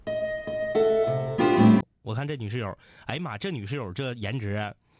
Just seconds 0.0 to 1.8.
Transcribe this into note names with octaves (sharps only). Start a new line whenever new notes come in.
D#5
D#5
A4 E5 F#5
C3
B3 D4 F4 G4 B4 C5
D#2 A2 G3 B3 C4 D4